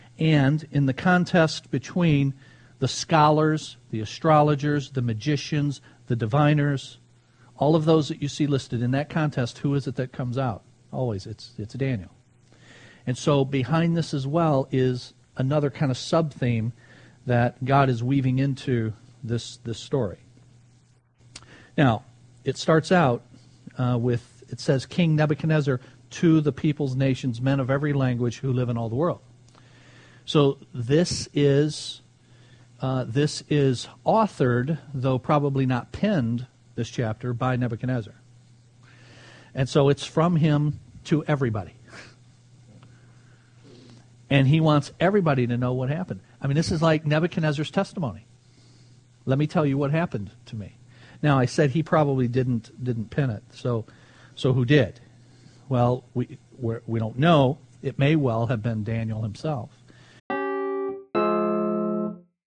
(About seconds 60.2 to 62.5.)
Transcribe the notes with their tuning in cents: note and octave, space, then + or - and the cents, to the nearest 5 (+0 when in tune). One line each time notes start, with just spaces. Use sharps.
C#4 +0 G4 -10 C#5 +0
F3 +0 G#3 +25 E6 +0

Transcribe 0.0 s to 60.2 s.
And in the contest between the scholars, the astrologers, the magicians, the diviners, all of those that you see listed in that contest, who is it that comes out? Always, it's, it's Daniel. And so behind this as well is another kind of sub theme that God is weaving into this, this story. Now, it starts out uh, with, it says, King Nebuchadnezzar to the peoples, nations, men of every language who live in all the world. So this is uh, this is authored, though probably not penned, this chapter by Nebuchadnezzar. And so it's from him to everybody. And he wants everybody to know what happened. I mean, this is like Nebuchadnezzar's testimony. Let me tell you what happened to me. Now, I said he probably didn't didn't pin it. So, so who did? Well, we we're, we do not know. It may well have been Daniel himself.